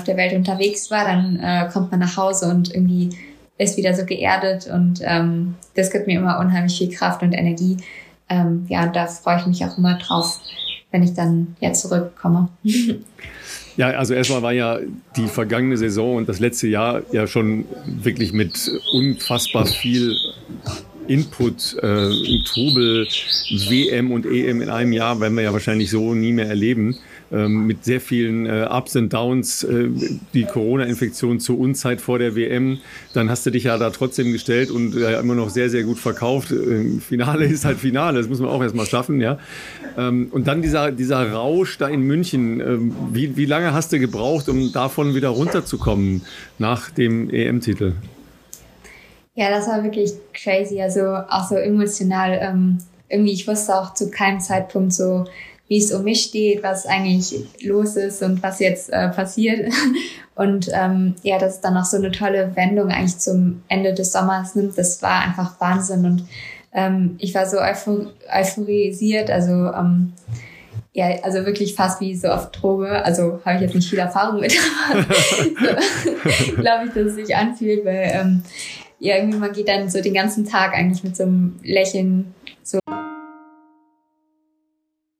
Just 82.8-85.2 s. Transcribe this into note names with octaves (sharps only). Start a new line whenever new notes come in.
D#4 F5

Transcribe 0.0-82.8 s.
der Welt unterwegs war, dann äh, kommt man nach Hause und irgendwie ist wieder so geerdet und ähm, das gibt mir immer unheimlich viel Kraft und Energie. Ähm, ja, da freue ich mich auch immer drauf, wenn ich dann ja zurückkomme. Ja, also erstmal war ja die vergangene Saison und das letzte Jahr ja schon wirklich mit unfassbar viel Input, äh, Trubel, WM und EM in einem Jahr werden wir ja wahrscheinlich so nie mehr erleben. Ähm, mit sehr vielen äh, Ups und Downs, äh, die Corona-Infektion zur Unzeit vor der WM. Dann hast du dich ja da trotzdem gestellt und äh, immer noch sehr, sehr gut verkauft. Äh, Finale ist halt Finale, das muss man auch erstmal schaffen, ja. Ähm, und dann dieser, dieser Rausch da in München. Ähm, wie, wie lange hast du gebraucht, um davon wieder runterzukommen nach dem EM-Titel? Ja, das war wirklich crazy, also auch so emotional. Ähm, irgendwie, ich wusste auch zu keinem Zeitpunkt so, wie es um mich steht, was eigentlich los ist und was jetzt äh, passiert. Und ähm, ja, dass es dann noch so eine tolle Wendung eigentlich zum Ende des Sommers nimmt, das war einfach Wahnsinn. Und ähm, ich war so euphor euphorisiert, also ähm, ja, also wirklich fast wie so auf Droge. Also habe ich jetzt nicht viel Erfahrung mit, aber so, glaube ich, dass es sich anfühlt, weil ähm, ja, irgendwie man geht dann so den ganzen Tag eigentlich mit so einem Lächeln so